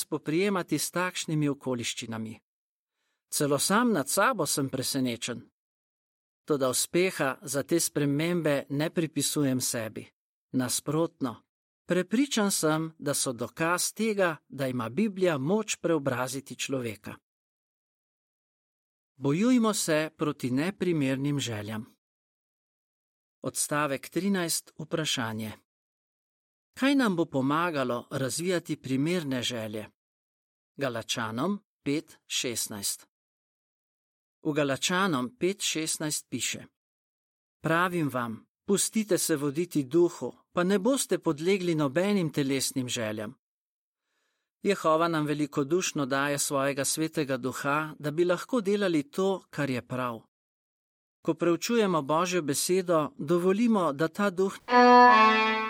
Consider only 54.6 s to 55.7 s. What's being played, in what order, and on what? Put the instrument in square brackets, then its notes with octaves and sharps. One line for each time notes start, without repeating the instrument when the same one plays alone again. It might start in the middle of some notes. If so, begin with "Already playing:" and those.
[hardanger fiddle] B3
A3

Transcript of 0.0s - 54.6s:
spoprijemati s takšnimi okoliščinami. Celo sam nad sabo sem presenečen. Toda uspeha za te spremembe ne pripisujem sebi. Nasprotno, prepričan sem, da so dokaz tega, da ima Biblija moč preobraziti človeka. Bojujmo se proti neprimernim željam. Odstavek 13. Vprašanje. Kaj nam bo pomagalo razvijati primerne želje? Galačanom 5:16 V Galačanom 5:16 piše: Pravim vam, pustite se voditi duhu, pa ne boste podlegli nobenim telesnim željam. Jehova nam velikodušno daje svojega svetega duha, da bi lahko delali to, kar je prav. Ko preučujemo Božjo besedo, dovolimo, da ta duh